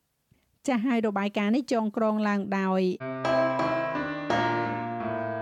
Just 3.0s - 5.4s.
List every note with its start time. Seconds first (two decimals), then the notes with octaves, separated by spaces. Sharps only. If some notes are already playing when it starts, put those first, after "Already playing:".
Already playing: C3
3.24 C4 E4
3.59 D#3 E4
3.95 D4
4.30 A#2 A#3
4.65 A#2
5.00 A2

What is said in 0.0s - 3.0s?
ចាស់ហើយរបាយការណ៍នេះចងក្រងឡើងដោយ